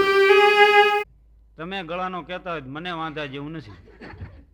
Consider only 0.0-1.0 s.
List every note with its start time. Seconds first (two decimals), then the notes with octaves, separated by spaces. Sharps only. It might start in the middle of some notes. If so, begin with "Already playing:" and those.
Already playing: G4
0.29 G#4